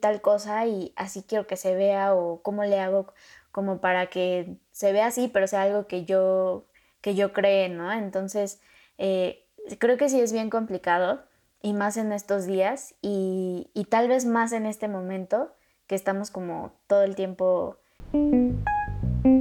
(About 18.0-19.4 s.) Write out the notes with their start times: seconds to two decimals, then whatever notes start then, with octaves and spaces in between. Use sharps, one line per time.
18.14 D4
18.33 B3
18.50 G#1
18.67 G#5
18.88 G1
19.03 B1
19.25 C4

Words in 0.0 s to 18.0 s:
tal cosa y así quiero que se vea o cómo le hago como para que se vea así, pero sea algo que yo, que yo cree, ¿no? Entonces, eh, creo que sí es bien complicado y más en estos días y, tal vez más en este momento que estamos como todo el tiempo